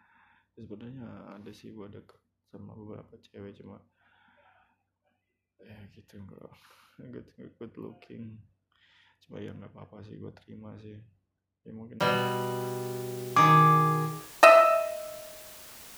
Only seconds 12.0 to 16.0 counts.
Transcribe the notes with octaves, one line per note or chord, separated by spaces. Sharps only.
B2 G3
D#3 G#4 D6
D#5 E5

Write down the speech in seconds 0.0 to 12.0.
sebenarnya ada sih gue deket sama beberapa cewek cuma ya gitu enggak good, good looking. Cuma ya nggak apa-apa sih gue terima sih. Ya mungkin